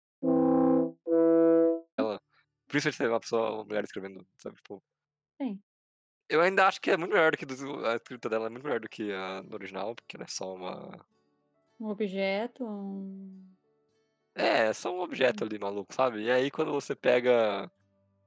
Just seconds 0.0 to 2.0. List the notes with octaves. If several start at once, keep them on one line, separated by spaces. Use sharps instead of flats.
E3 C4
E4 B4